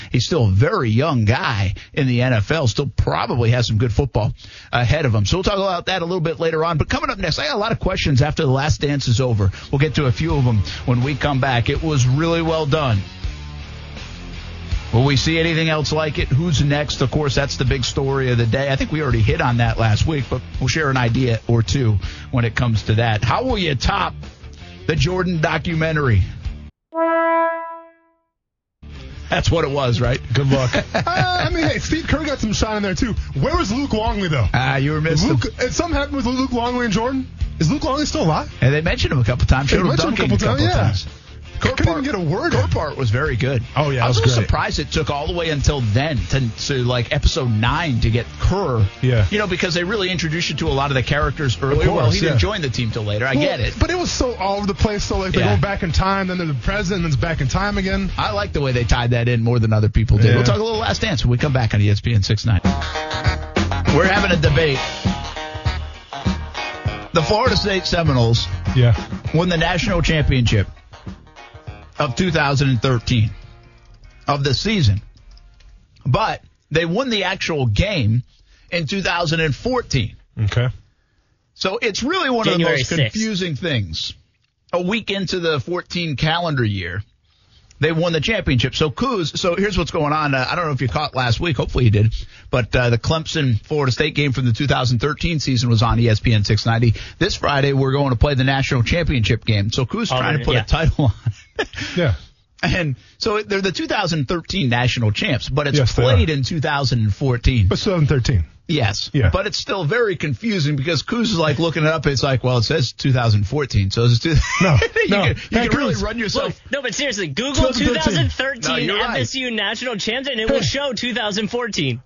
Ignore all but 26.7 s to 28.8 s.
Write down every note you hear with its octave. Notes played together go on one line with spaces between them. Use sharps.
E4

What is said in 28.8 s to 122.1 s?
That's what it was, right? Good luck. uh, I mean, hey, Steve Kerr got some shine in there too. Where was Luke Longley though? Ah, you were missing. Luke, and something happened with Luke Longley and Jordan. Is Luke Longley still alive? And they mentioned him a couple times. They Showed him mentioned him dunking a couple times, yeah. times. Couldn't even get a word Core in. part was very good. Oh, yeah, I was was great. surprised it took all the way until then to, to like episode nine to get Kerr. Yeah. You know, because they really introduced you to a lot of the characters earlier. course, well, he didn't join the team till later. I get it. But it was so all over the place. So like they're Yeah. going back in time, then they're the president, then it's back in time again. I like the way they tied that in more than other people did. Yeah. We'll talk a little last dance when we come back on ESPN six nine. We're having a debate. The Florida State Seminoles Yeah. won the national championship of 2013 of the season, but they won the actual game in 2014. Okay. So it's really one January of the 6th. most confusing things. A week into the 14 calendar year, they won the championship. So Coos, so here's what's going on. Uh, I don't know if you caught last week. Hopefully you did. But uh, the Clemson Florida State game from the 2013 season was on ESPN 690. This Friday we're going to play the national championship game. So Coos Oh, trying to put yeah. a title on. Yeah. And so they're the 2013 national champs, but it's Yes, played in 2014. But 2013. Yes. Yeah. But it's still very confusing because Kuz is like looking it up. It's like, well, it says 2014. So it's two- No, you no. can, you Hey, can really run yourself. Look, no, but seriously, Google 2013. 2013 No, you're right. FSU national champion, and it will show 2014.